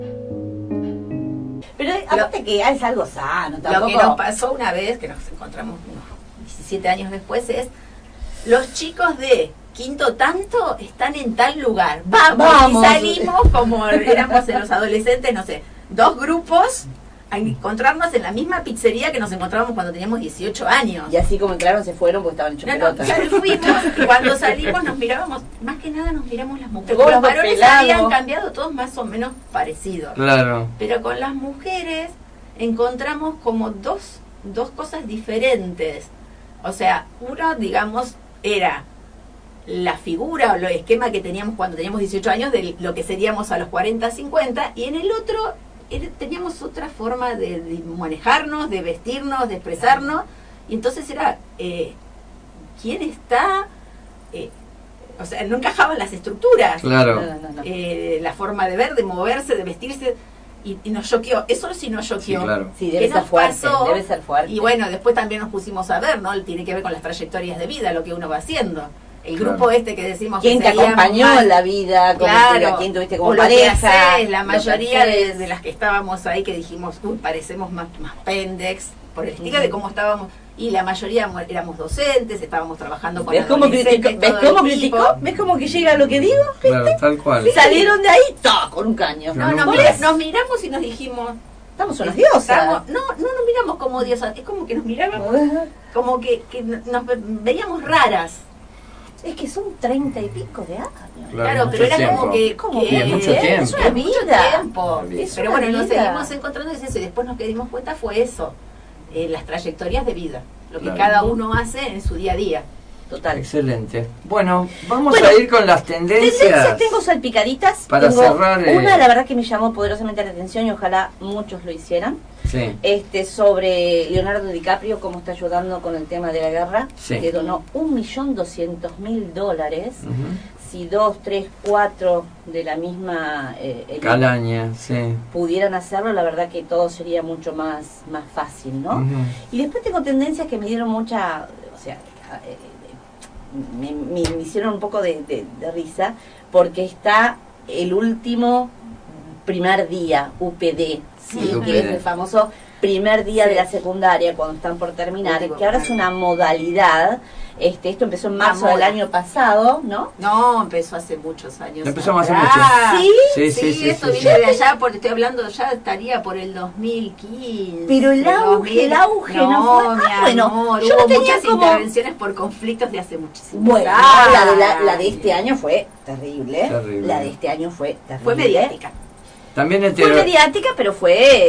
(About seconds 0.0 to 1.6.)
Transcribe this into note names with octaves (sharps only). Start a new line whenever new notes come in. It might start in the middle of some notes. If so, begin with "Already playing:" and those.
Already playing: A2 B3
G#2
G#3 D4
C3 D#4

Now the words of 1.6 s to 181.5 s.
Pero aparte que es algo sano, Lo que nos pasó una vez, que nos encontramos unos 17 años después, es los chicos de quinto tanto están en tal lugar. Vamos, Vamos. y salimos como éramos en los adolescentes, no sé, dos grupos a encontrarnos en la misma pizzería que nos encontrábamos cuando teníamos 18 años. Y así como entraron se fueron porque estaban hechos No, no, pelota. ya fuimos y cuando salimos nos mirábamos, más que nada nos miramos las mujeres. Los varones pelado. habían cambiado todos más o menos parecidos. Claro. Pero con las mujeres encontramos como dos, dos cosas diferentes. O sea, uno, digamos, era la figura o el esquema que teníamos cuando teníamos 18 años de lo que seríamos a los 40, 50, y en el otro teníamos otra forma de, de manejarnos, de vestirnos, de expresarnos, y entonces era, eh, ¿quién está? eh, o sea, no encajaban las estructuras. Claro. No, no, no. Eh, la forma de ver, de moverse, de vestirse, y, y nos choqueó. Eso sí nos choqueó. Sí, claro. Sí, debe ¿Qué ser nos fuerte, pasó? debe ser fuerte. Y bueno, después también nos pusimos a ver, ¿no? Tiene que ver con las trayectorias de vida, lo que uno va haciendo. El Claro. grupo este que decimos ¿Quién que te acompañó mal. en la vida? ¿Cómo Claro, te- ¿A quién tuviste como o lo que pareja? haces, la Lo que mayoría de, las que estábamos ahí que dijimos, uy, parecemos más, más pendex, por el estilo de cómo estábamos, y la mayoría éramos docentes, estábamos trabajando con ¿Ves cómo, criticó? ¿Ves cómo criticó? ¿Ves cómo que llega lo que digo? Claro, tal cual. Salieron de ahí ¡toc! con un caño. No, mira- nos miramos y nos dijimos, Estamos unas diosas. estamos- no, no nos miramos como diosas, es como que nos mirábamos como que, que nos ve- veíamos raras. Es que son treinta y pico de años. Claro, mucho pero era tiempo. como que, ¿Cómo que- Y es mucho tiempo. Es una mucho vida. tiempo. Es Pero una bueno, nos seguimos encontrando es eso y después nos que dimos cuenta fue eso, eh, las trayectorias de vida, lo que Claro. cada uno hace en su día a día. Total. Excelente. Bueno, vamos Bueno, a ir con las Tendencias tendencias. tengo salpicaditas. Para tengo cerrar, eh, Una, la verdad, que me llamó poderosamente la atención y ojalá muchos lo hicieran. Sí. Este, sobre Leonardo DiCaprio, cómo está ayudando con el tema de la guerra. Sí. Que donó un millón doscientos mil dólares. Ujú. Si dos, tres, cuatro de la misma eh, Calaña, sí. pudieran hacerlo, la verdad que todo sería mucho más, más fácil, ¿no? Y después tengo tendencias que me dieron mucha, o sea, eh, me, me- me hicieron un poco de, de- de risa, porque está el último primer día, UPD, ¿sí? UPD. que es el famoso primer día Sí. de la secundaria, cuando están por terminar, Último que ahora es una modalidad, este esto empezó en marzo del año pasado, ¿no? No, empezó hace muchos años. Empezó hace mucho. ¿Sí? Sí, Sí, sí, sí. esto sí, viene sí. de allá, porque estoy hablando, ya estaría por el 2015. Pero el auge, el auge, ¿no fue? mi Ah, bueno, amor, yo hubo tenía muchas como- intervenciones por conflictos de hace muchísimo Bueno, la de, la, la de este año fue terrible. Terrible. La de este año fue terrible. Fue mediática. También Fue mediática, pero fue.